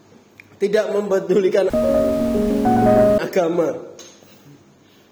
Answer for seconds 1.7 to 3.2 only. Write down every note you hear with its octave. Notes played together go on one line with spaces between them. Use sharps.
A#3 D#5
C#5
C#4
D#5
C#4
A#3
G#3
C#4
A#2 F#5
F#5
G#3 D#5
C#4 D#5